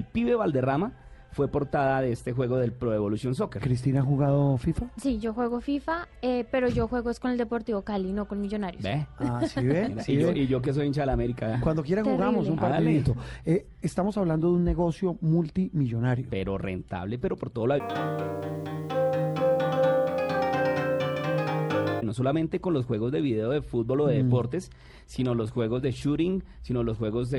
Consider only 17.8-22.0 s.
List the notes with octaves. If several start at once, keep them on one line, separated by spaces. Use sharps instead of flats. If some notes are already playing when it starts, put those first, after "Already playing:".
Already playing: G2 A#3
D#4
D#3 D4
G2
D#3
D#3
D#3 C4
D#3
F2 C4
D#3 D4
C4
F2 D4
F2
G#4
F2 G4
A#4
D3 C5
A#4
D3 C5
D3 D5
D5
D#3 C5
G#4
D#3 A#4
G#2 D4
F4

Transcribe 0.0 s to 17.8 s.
pibe Valderrama fue portada de este juego del Pro Evolution Soccer. ¿Cristina ha jugado FIFA? Sí, yo juego FIFA, eh, pero yo juego es con el Deportivo Cali, no con Millonarios. ¿Ve? Ah, ¿sí ve? Mira, ¿Sí y, yo, ve? y yo que soy hincha de la América. Cuando quieran Terrible. jugamos un partidito. Eh, estamos hablando de un negocio multimillonario. Pero rentable, pero por todo lado.